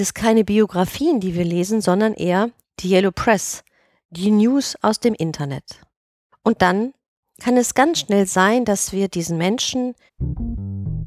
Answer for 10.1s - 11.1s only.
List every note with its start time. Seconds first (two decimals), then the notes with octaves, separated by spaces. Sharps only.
10.20 C#2 C3 E3 D4
10.36 F#1 B1 A#3
10.57 G2
10.86 D1 A2 D#3